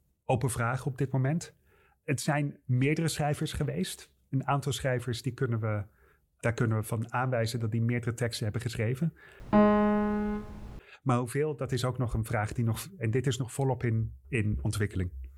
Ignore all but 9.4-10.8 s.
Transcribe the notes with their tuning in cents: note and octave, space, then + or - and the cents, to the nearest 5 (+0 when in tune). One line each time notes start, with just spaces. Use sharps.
G#3 +10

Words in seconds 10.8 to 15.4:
Maar hoeveel, dat is ook nog een vraag die nog, en dit is nog volop in, in ontwikkeling.